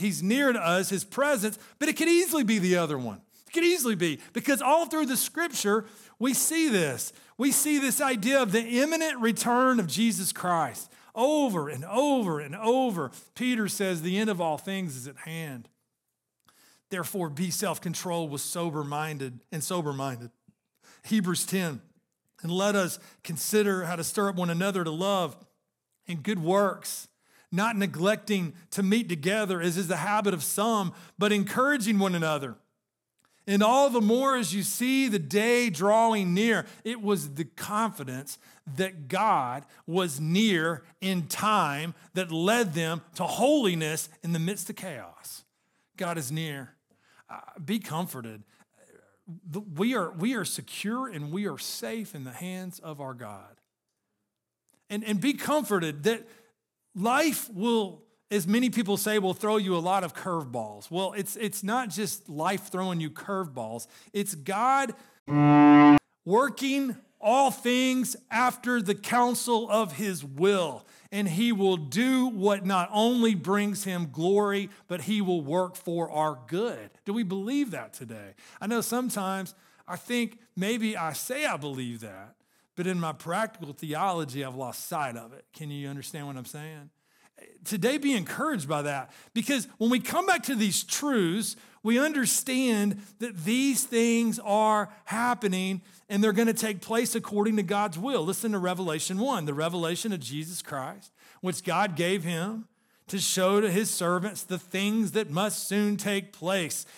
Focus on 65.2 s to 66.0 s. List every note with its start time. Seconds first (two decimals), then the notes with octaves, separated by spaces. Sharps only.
65.32 D3